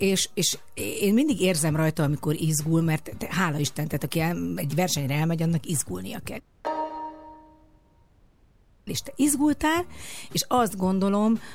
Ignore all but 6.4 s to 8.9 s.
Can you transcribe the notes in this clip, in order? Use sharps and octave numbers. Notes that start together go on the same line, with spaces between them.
D#4 D5 A#5